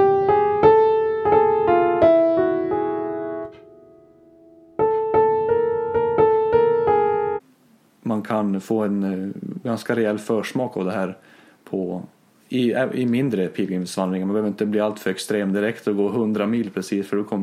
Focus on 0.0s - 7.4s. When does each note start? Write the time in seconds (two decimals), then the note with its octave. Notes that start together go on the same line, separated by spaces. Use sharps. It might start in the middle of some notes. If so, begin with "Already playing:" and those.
Already playing: G4
0.28 G#4
0.63 A4
1.25 G#4
1.32 A4
1.67 F4
2.02 E4
2.37 F#4
2.71 G#4
4.79 A4
5.14 A4
5.49 A#4
5.94 A#4
6.18 A4
6.53 A#4
6.87 G#4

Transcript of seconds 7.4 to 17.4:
man kan få en ganska rejäl försmak av det här på, i, i mindre pilgrimsvandringar. Man behöver inte bli alltför extrem direkt och gå 100 mil precis för då kommer